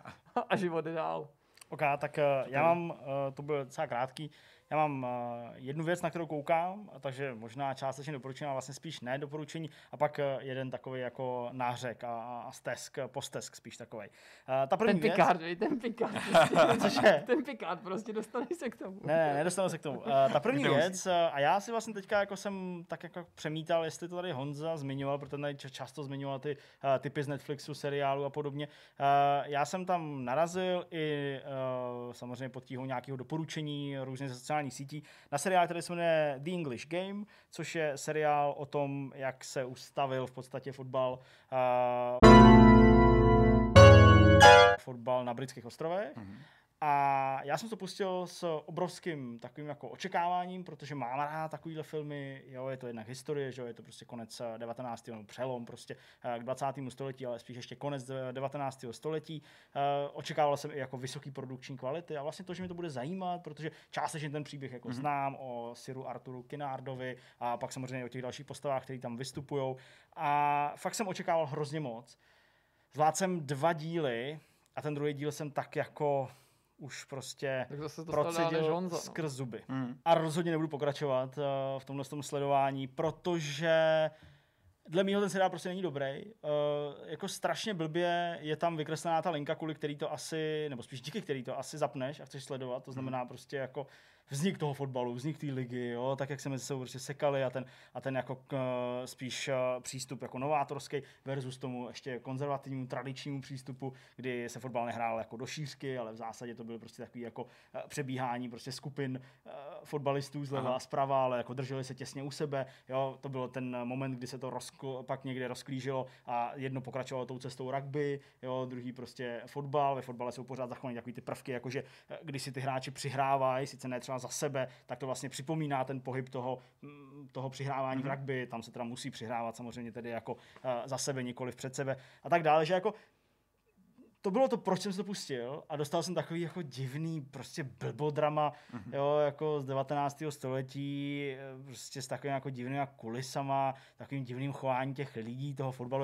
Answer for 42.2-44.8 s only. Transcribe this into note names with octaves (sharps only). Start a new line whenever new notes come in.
A1 B2 A3 F4 B5
E2 G#2 C#5 F#6
B4 D5 F5 G#5 F#6 G#6